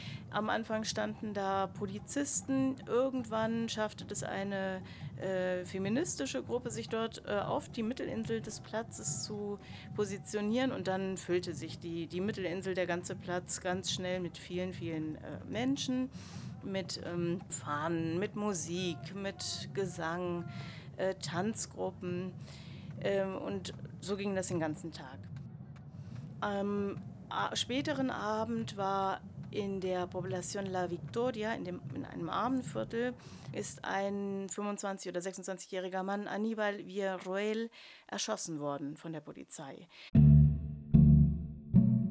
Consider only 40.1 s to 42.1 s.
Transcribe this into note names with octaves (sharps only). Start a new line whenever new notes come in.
D2 D3 F3 A3
D2 D3 F3 A3
B2 F#3 A3